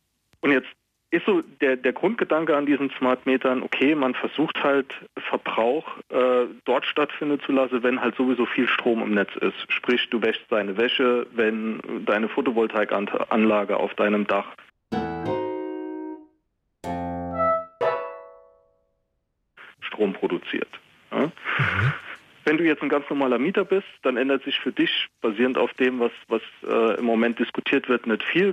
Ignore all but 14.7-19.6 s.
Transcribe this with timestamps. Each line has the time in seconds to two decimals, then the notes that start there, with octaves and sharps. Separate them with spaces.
14.92 E2 E4 A4 F#5
15.25 D#4 F#4 C5
16.84 F2
17.33 E5
17.81 B4 C#5 E5 A5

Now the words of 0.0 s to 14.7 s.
und jetzt ist so der, der Grundgedanke an diesen Smart Metern, okay, man versucht halt Verbrauch äh, dort stattfinden zu lassen, wenn halt sowieso viel Strom im Netz ist. Sprich, du wäschst deine Wäsche, wenn deine Photovoltaikanlage auf deinem Dach